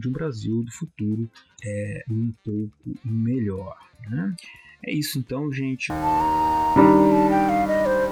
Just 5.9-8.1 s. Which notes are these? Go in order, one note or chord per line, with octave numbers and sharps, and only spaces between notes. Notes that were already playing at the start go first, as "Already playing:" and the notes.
Already playing: D#2 D#4
A5
A#5
D#3 G3 D4
A5
G5
F5
D#5
C5